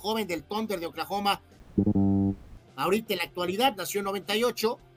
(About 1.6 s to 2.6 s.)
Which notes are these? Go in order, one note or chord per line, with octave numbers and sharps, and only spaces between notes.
G2
G#2
G2